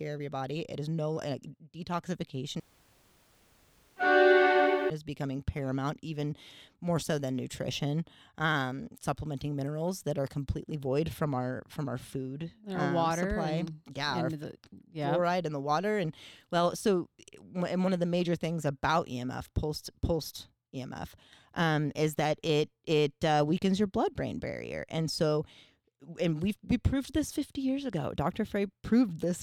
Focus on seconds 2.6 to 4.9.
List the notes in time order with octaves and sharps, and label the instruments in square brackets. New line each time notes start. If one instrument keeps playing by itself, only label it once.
[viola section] D4 F#4 G4 [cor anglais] F#5